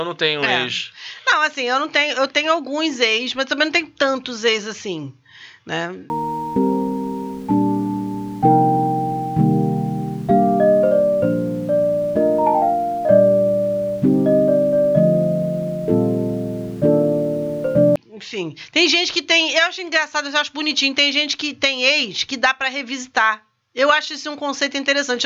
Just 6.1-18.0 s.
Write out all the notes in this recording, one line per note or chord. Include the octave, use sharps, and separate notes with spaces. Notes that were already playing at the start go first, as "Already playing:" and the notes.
Already playing: D#3 A#3 D#4 A#4 A#5
G3 C4 G4 A#4
A#2 G3 A#3 D4 A5
C3 F3 A#3 D#4 A#4 G5
C3 D#3 G3 A#3
G3 A#3 D4 G4 F5
D#5
C5
D5
A#2 F3 A#3 D4 C5
D5
A3 D4 F4 A#4 D#5
A#5
A5
G5
F5
D#5
A#2 G3 D4 D5
D3 G3 C4 D#4 G4
D#5
D5
D5
D3 F3 A3 D#5
A#2 G3 C4 F4 A4
D#3 A#3 D4 F4 A4 D5
C5
C3 F3 A3 D4 D5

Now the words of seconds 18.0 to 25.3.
Enfim. Tem gente que tem. Eu acho engraçado, eu acho bonitinho. Tem gente que tem ex que dá pra revisitar. Eu acho isso um conceito interessante.